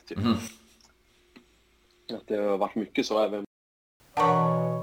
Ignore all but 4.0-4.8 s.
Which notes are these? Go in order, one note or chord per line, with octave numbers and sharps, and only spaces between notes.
B2 E3 D4 A#4 B4 C#5 F#5 C#6